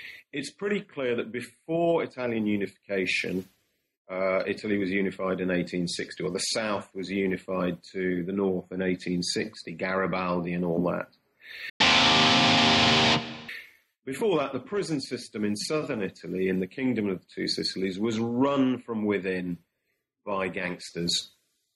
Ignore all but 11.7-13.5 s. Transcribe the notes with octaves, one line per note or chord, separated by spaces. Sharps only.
D#2 C3